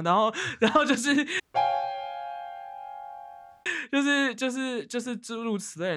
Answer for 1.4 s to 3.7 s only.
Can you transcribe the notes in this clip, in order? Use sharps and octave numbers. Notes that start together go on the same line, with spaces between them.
C#5 F5 G5 G#5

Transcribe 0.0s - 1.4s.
然后，然后就是